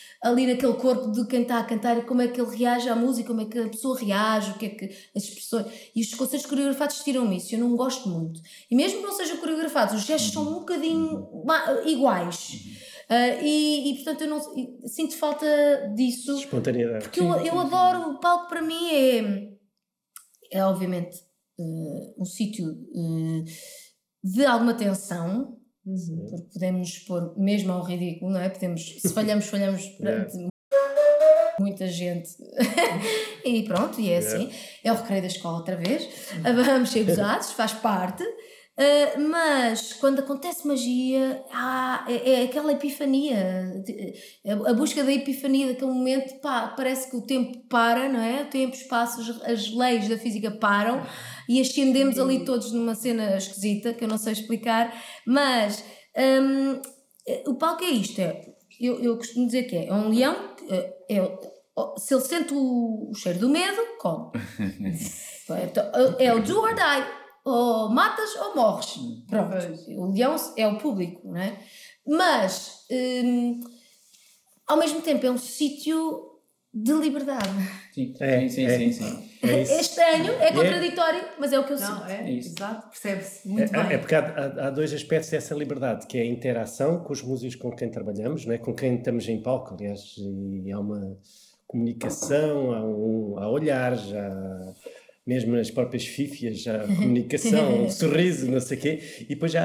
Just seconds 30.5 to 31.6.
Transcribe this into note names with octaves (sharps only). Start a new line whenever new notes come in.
C#5
D5
D#5
E5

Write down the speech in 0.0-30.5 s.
ali naquele corpo de quem está a cantar e como é que ele reage à música, como é que a pessoa reage, o que é que as expressões. E os concertos coreografados tiram isso, eu não gosto muito. E mesmo que não sejam coreografados, os gestos são um bocadinho iguais. Uh, e, e, portanto eu não sinto falta disso. Espontaneidade. Porque eu, eu adoro, o palco para mim é, é obviamente uh, um sítio uh, de alguma tensão Uhum. Porque podemos pôr mesmo ao ridículo, não é? Podemos, se falhamos, falhamos perante yeah.